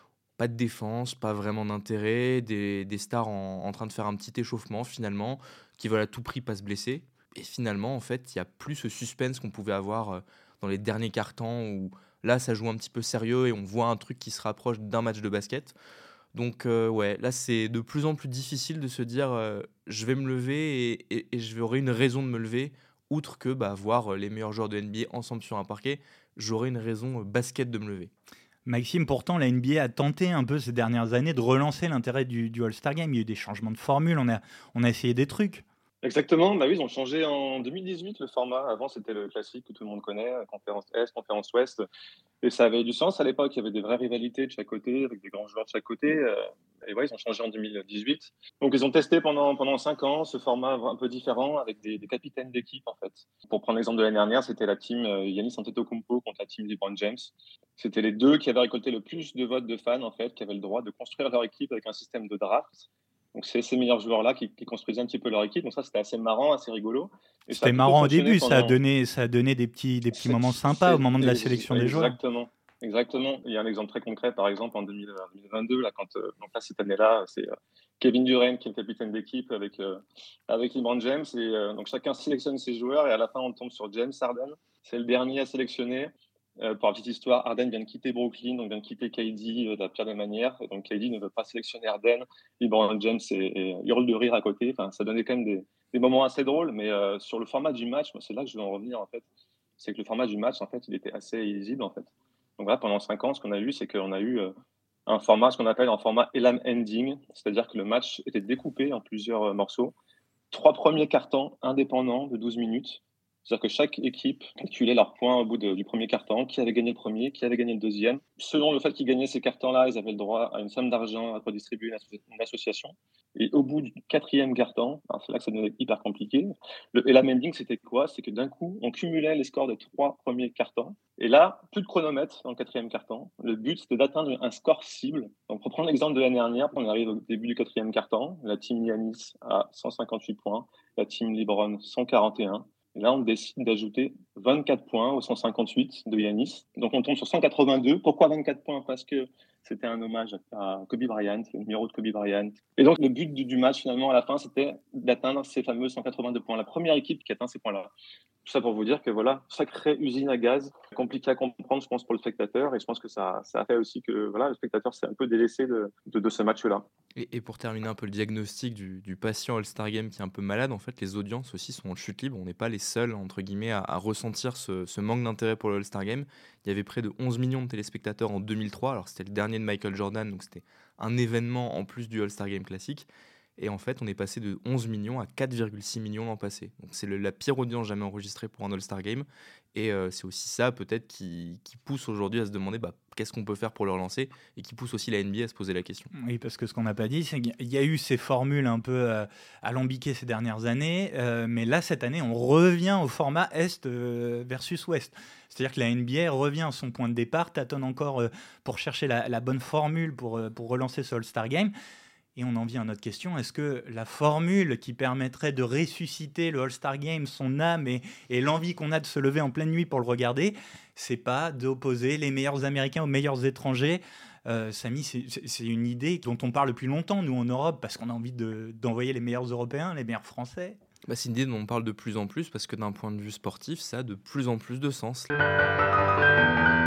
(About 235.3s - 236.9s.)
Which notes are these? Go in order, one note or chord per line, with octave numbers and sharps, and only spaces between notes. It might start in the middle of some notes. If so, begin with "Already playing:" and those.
Already playing: D3 G6
G2 F#6
G2 F#6
G2 E6
D#6
G2
D#6
D3 G6
E2 G6
E2
F#6